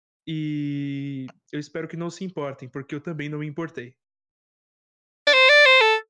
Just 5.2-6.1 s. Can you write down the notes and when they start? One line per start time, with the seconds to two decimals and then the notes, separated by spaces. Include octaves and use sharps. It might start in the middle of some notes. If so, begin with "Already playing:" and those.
5.27 D5
5.33 C5
5.49 D5
5.66 C5
5.81 A4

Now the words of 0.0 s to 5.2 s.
e eu espero que não se importem, porque eu também não me importei.